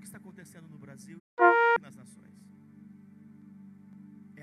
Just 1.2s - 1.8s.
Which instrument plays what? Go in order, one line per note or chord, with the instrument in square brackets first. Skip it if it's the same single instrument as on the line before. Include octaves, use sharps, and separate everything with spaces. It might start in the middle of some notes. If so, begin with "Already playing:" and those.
[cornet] F4 [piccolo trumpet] A#4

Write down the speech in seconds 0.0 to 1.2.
o que está acontecendo no Brasil